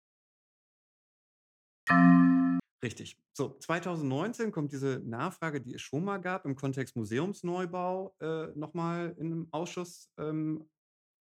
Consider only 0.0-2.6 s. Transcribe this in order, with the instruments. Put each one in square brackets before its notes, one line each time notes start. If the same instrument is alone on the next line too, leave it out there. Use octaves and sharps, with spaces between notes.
[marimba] F3 C4 D6 E6 A6 A#6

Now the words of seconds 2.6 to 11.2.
Richtig. So, 2019 kommt diese Nachfrage, die es schon mal gab, im Kontext Museumsneubau äh, nochmal in einem Ausschuss ähm,